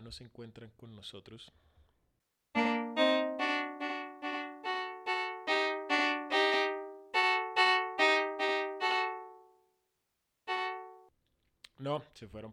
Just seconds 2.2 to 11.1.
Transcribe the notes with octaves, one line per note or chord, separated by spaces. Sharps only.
A#3 D4
C4 D#4
D4 F#4
D4 F#4
D4 F#4
F#4 A4
F#4 A4
D#4 G4
D4 F#4
D#4 G4
F#4 A4
F#4 A4
D#4 G4
D#4 G4
F#4 A4
F#4 A4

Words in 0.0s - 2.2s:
no se encuentran con nosotros.